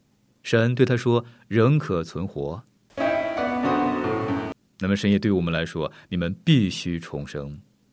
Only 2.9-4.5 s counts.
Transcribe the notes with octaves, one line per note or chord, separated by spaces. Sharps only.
C#4 D#4 E4 G5
B3 D5 F#5
F#2 D3 B3 F#4 C5 D#6
A2
F#2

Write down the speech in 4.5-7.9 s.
那么，神也对我们来说：“你们必须重生。”